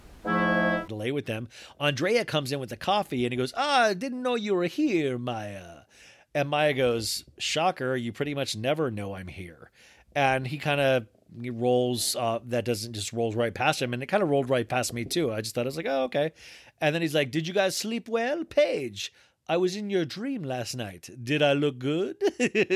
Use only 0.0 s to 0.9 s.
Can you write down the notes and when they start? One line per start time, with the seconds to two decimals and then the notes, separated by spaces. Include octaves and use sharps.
0.25 G#2 F3 A3 E4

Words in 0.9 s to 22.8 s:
to lay with them. Andrea comes in with the coffee and he goes, "Ah, I didn't know you were here, Maya." And Maya goes, "Shocker, you pretty much never know I'm here." And he kind of he rolls uh, that doesn't just rolls right past him and it kind of rolled right past me too i just thought i was like oh okay and then he's like did you guys sleep well paige i was in your dream last night did i look good